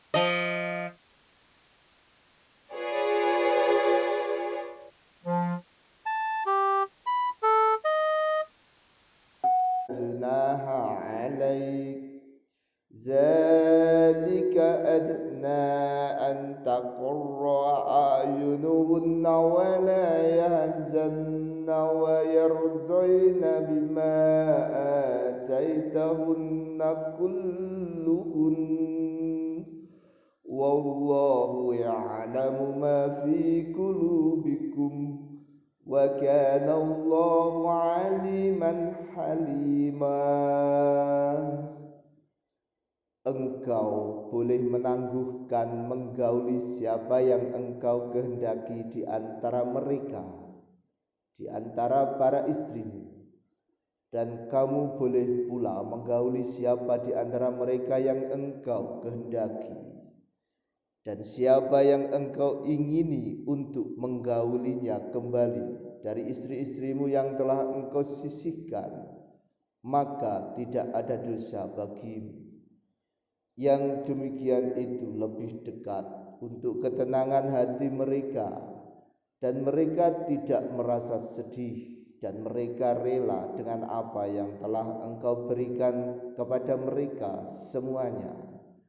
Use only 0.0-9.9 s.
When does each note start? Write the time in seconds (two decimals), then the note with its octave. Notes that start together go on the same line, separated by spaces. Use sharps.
0.14 F3 D#5
2.74 F4 G#4 B4 C#5 D5
5.24 F3
6.06 A5
6.46 G4
7.06 B5
7.43 A4
7.85 D#5
9.44 F#5